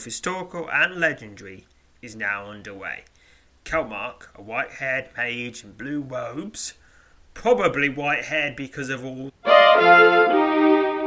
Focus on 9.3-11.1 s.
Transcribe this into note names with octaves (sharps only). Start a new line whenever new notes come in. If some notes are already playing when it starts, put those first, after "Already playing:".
D5 D#5 F5 C6
F3 F4 A4 F5
D#4 G4